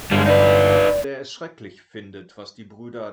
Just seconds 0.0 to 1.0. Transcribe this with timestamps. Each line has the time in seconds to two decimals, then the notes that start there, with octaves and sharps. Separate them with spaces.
0.11 G1 G3 G#3
0.26 D#4 B4 D5